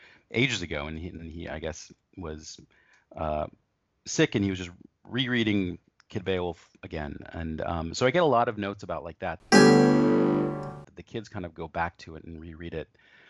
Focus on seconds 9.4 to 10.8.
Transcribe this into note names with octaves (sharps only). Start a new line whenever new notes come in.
G1 D2 G3 A3 B3 C#4 G4 G#5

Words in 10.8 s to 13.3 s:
that the kids kind of go back to it and reread it